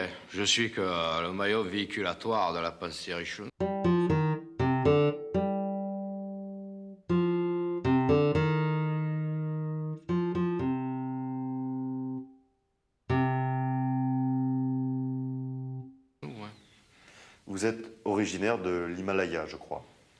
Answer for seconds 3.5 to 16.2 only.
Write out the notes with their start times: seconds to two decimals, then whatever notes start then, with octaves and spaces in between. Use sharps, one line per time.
3.60 G3
3.84 F3
4.10 D#3
4.59 C3
4.85 D3
5.34 G3
7.09 F3
7.85 C3
8.09 D3
8.35 D#3
10.09 F3
10.35 F3
10.59 C3
13.10 C3